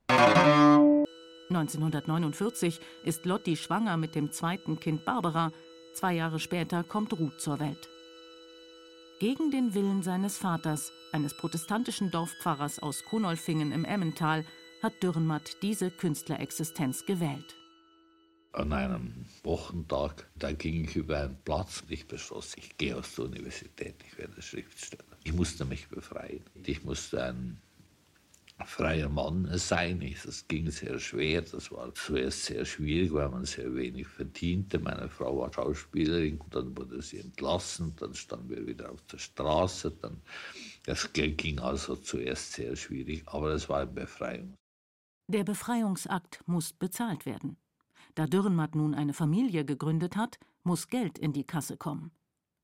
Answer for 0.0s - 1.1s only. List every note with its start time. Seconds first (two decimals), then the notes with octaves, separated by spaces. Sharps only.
0.09 B2
0.18 A#2
0.27 G#2
0.35 F2
0.44 D3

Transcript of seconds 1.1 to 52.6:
1949 ist Lotti schwanger mit dem zweiten Kind Barbara, zwei Jahre später kommt Ruth zur Welt. Gegen den Willen seines Vaters, eines protestantischen Dorfpfarrers aus Konolfingen im Emmental, hat Dürrenmatt diese Künstlerexistenz gewählt. An einem Wochentag, da ging ich über einen Platz und ich beschloss, ich gehe aus der Universität, ich werde Schriftsteller. Ich musste mich befreien. Ich musste ein freier Mann sein. Das ging sehr schwer. Das war zuerst sehr schwierig, weil man sehr wenig verdiente. Meine Frau war Schauspielerin, dann wurde sie entlassen, dann standen wir wieder auf der Straße. Dann, das ging also zuerst sehr schwierig, aber es war eine Befreiung. Der Befreiungsakt muss bezahlt werden. Da Dürrenmatt nun eine Familie gegründet hat, muss Geld in die Kasse kommen.